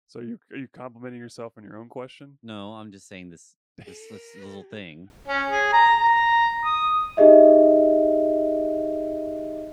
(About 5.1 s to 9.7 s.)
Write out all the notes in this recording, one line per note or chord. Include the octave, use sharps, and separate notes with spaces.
C#4
G#4
A#5
A#5
D#6
D#4 G4 G#4 D#5 E5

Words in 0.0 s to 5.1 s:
So you are you complimenting yourself on your own question? No, I'm just saying this this, this little thing.